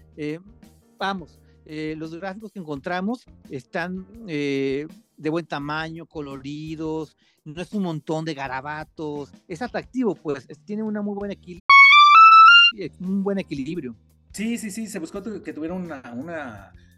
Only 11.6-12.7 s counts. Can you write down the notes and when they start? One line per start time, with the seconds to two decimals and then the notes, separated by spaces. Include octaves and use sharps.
11.69 C#6
11.92 D6
12.15 E6
12.31 E6
12.48 F6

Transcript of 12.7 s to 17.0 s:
un buen equilibrio. Sí, sí, sí, se buscó que tuviera una, una,